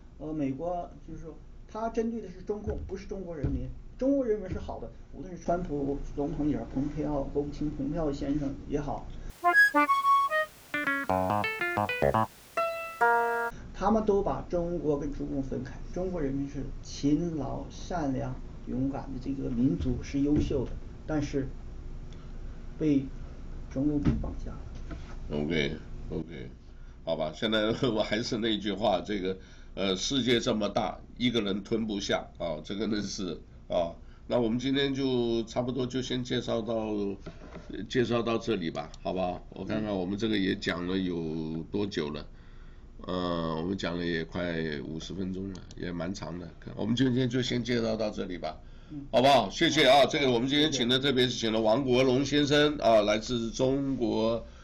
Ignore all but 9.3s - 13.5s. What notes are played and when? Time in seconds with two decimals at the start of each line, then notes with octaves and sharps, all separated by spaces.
9.43 F4
9.54 G#6
9.74 D4
9.87 C#6
10.02 C#6
10.29 D#5
10.74 D4
10.87 C#4
11.10 F#2
11.30 G#2
11.44 A4
11.61 F4
11.77 G#2
11.89 B4
12.02 C#2
12.14 A2
12.57 E5
13.01 A#3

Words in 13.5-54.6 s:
他们都把中国跟中共分开。中国人民是勤劳、善良、勇敢的这个民族，是优秀的，但是被中共给绑架了。OK OK，好吧，现在我还是那句话，这个呃，世界这么大，一个人吞不下啊，这个呢是啊。那我们今天就差不多就先介绍到介绍到这里吧，好不好？我看看我们这个也讲了有多久了，呃，我们讲了也快五十分钟了，也蛮长的。我们今天就先介绍到这里吧。好不好？谢谢啊，这个我们今天请的特别是请了王国龙先生啊，来自中国